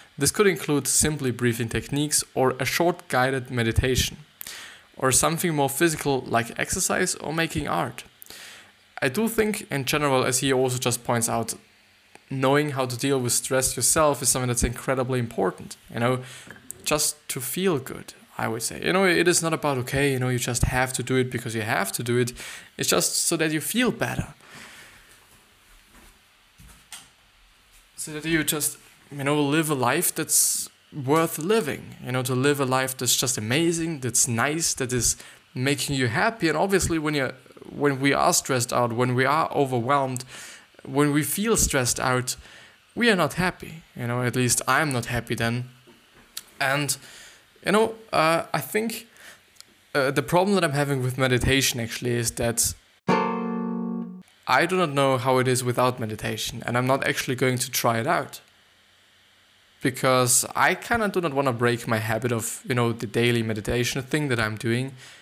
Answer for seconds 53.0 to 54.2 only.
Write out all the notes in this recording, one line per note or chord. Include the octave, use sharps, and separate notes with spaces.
F#3 A#3 A4 C5